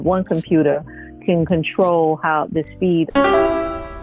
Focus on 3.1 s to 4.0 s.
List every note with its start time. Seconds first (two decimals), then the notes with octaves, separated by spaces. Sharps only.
3.15 C#4
3.24 G4
3.33 E4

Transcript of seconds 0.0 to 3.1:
one computer can control how the speed